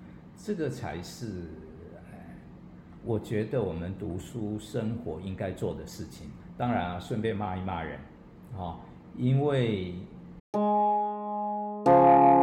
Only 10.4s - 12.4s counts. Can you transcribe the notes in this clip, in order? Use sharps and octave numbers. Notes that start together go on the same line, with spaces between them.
G#3
C#3 F3